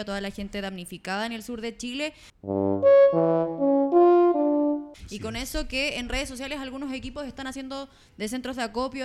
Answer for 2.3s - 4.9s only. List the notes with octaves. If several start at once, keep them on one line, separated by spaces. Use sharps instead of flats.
G2
C#5
E3
C#4
F4
D4